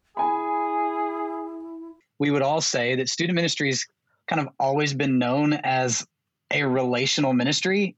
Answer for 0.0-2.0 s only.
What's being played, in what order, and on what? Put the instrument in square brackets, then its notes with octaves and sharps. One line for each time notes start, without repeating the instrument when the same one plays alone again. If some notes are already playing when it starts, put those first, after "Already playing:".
[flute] E4 [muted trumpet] G#4 [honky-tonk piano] G#5 B5